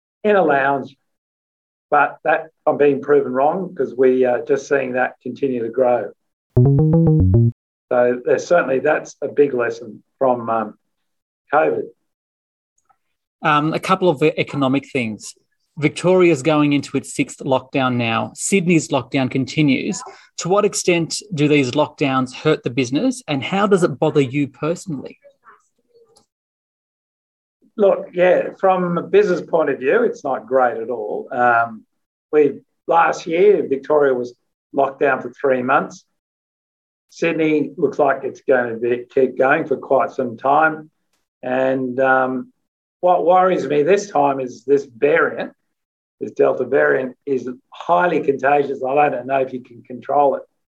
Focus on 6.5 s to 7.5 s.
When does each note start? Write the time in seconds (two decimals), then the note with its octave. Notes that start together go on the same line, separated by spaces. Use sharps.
6.57 B2
6.65 C#3
6.79 D#3
6.93 E3
7.07 D#3
7.20 F#2
7.34 A#2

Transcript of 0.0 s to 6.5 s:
in a lounge, but that I'm being proven wrong because we are just seeing that continue to grow.